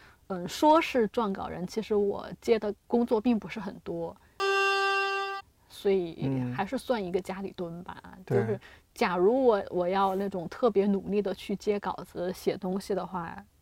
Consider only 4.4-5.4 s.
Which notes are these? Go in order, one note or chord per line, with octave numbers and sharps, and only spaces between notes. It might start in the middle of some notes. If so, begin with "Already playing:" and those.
Already playing: G4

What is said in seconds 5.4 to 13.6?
所以嗯还是算一个家里蹲吧。就是假如我我要那种特别努力的去接稿子、写东西的话，